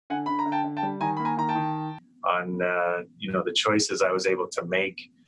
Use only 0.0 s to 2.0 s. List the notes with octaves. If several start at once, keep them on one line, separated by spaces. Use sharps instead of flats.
D3 F#5 G#5
D3 B5
A#5
D3
G5 A5
D3
G5 A5
G3
D#3 G#5 A#5
A#3 B5
G#5 A#5
D#3 A#5
G5 A5
D#3